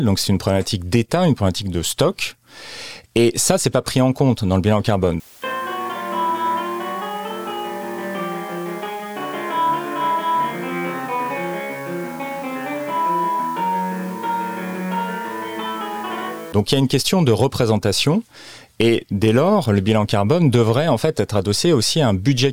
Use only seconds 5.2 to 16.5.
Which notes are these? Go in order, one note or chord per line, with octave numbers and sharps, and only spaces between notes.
A#2 C5
A#2
F#4
A#2
F4
G3
A#2 E4
A#2
E4
G3
F4
A#2
G3 F#4
G3
G#4
G3
A#2 A4
A#2 G#4
G3
A#2
G3
F3 G4
G#3
F3
G#3
G#3 G#4
G#3
D3 F#4
G#3 F4
D3 E4
D2
F4
D3
E4
G#3
G#3 E4
D2
A#3
F3
C4
F3
C#3 C4
E2
B3
C#3
C#4
F3
G#3
C#3
F3
E2
E2 C#4
E2
C4
C#3
D4
C#3
G#3 E4
F3
G#3
E2
F#3 A#4
F#3
A2
A2
F#3 A#4
A2
F#3
F#3
A3 A#4
A3
A2
A3
A2 A4
A2
G#4
A2
F#4
A3 F4
F#4
E3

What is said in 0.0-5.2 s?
Donc c'est une problématique d'État, une problématique de stock. Et ça, c'est pas pris en compte dans le bilan carbone.